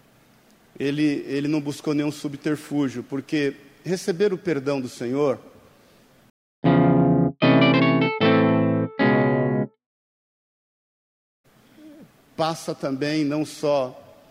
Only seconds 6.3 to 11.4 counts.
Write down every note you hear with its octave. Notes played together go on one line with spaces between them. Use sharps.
E2 C#3 F3
C3 E3 A3 C#4 D#5
D5
C5
C#5
A4
A2 E3 A3 C4 A4
C#2 B2 G#3 C#4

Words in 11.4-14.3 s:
passa também não só